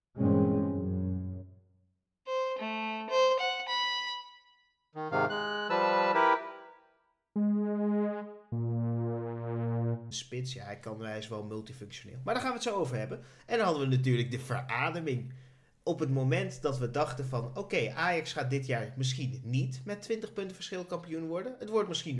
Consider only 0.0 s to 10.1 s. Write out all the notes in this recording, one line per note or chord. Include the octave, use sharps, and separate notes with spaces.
G2 A#2 E3 G#3 C4 C#4
F#2
C5
A3
C5
F#5
B5
D#3
G#2 C3 D#3 F5
G#3 F#6
F3 G3 B4 A5 E6
E4 G4 A#4 B4
G#3
A#2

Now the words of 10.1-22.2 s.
spits. Ja, hij, kan, hij is wel multifunctioneel. Maar daar gaan we het zo over hebben. En dan hadden we natuurlijk de verademing. Op het moment dat we dachten van... Oké, Ajax gaat dit jaar misschien niet met 20 punten verschil kampioen worden. Het wordt misschien